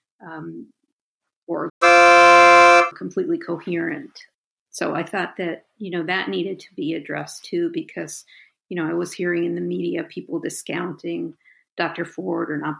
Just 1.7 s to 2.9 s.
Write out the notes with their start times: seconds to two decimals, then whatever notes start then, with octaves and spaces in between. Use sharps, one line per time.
1.83 F4 C5 D6 E6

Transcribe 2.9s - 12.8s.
completely coherent. So I thought that you know that needed to be addressed too, because you know I was hearing in the media people discounting Dr. Ford or not